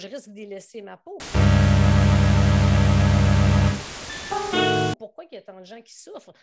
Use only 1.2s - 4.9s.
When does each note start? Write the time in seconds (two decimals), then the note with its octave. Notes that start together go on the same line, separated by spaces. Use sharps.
1.34 C#2 G2
4.10 A6
4.31 G4 G#4
4.53 A2 D#3 A3 F#4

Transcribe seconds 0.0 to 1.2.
Je risque d'y laisser ma peau.